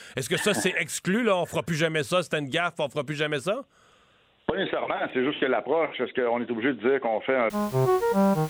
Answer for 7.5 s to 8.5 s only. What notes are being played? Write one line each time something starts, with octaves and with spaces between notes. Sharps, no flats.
G#3
C3
F#4
A#4
G3
D#3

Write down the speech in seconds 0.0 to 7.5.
Est-ce que ça, c'est exclu? Là? On fera plus jamais ça. C'était une gaffe. On fera plus jamais ça? Pas nécessairement, c'est juste que l'approche, est-ce qu'on est obligé de dire qu'on fait un